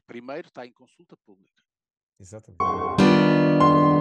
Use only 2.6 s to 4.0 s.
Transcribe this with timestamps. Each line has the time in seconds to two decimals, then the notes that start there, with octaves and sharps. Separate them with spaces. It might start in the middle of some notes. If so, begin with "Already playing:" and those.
Already playing: C6 C#6
2.98 D#3 G3 B3 D4 F4
3.60 C6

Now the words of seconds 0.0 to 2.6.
Primeiro está em consulta pública. Exatamente.